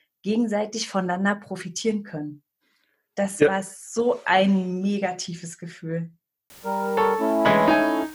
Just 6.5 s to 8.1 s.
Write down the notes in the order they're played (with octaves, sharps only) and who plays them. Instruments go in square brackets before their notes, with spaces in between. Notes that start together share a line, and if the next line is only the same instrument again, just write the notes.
[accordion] G3 A#4
[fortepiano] A4 C#5
[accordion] A3 C#4 E4
[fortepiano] E3 G#3 B5
D#4 G#5